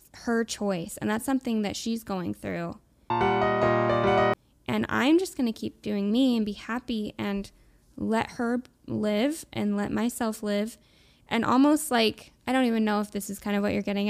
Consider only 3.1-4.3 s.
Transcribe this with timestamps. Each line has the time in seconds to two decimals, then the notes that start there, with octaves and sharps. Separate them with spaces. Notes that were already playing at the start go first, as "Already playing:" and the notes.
Already playing: A#2 A5 A#5
3.21 G3 F#5
3.41 D#5
3.62 A#2 D#5
3.89 D5
4.04 G3 F#5
4.18 D#5